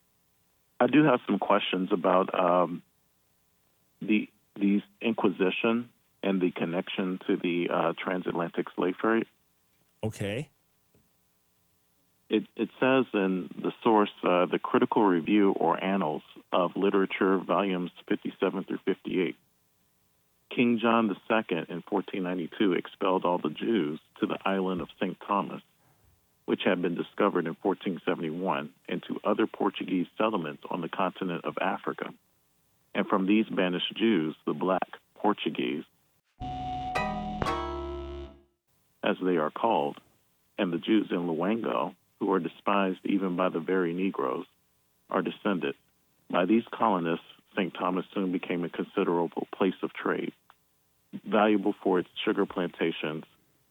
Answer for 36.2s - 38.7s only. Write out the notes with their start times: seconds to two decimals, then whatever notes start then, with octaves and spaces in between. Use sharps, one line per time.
36.41 G1 C#2 C3 F#5
36.95 D1 E3 G#3 G4 D#5 B5
37.46 C#2 D#3 E4 F4 C#6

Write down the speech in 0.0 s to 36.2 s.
I do have some questions about um the the Inquisition and the connection to the uh, transatlantic slave trade. okay. It it says in the source uh, the Critical Review or Annals of Literature, volumes fifty seven through fifty eight. King John II in 1492 expelled all the Jews to the island of St. Thomas, which had been discovered in 1471, and to other Portuguese settlements on the continent of Africa. And from these banished Jews, the black Portuguese,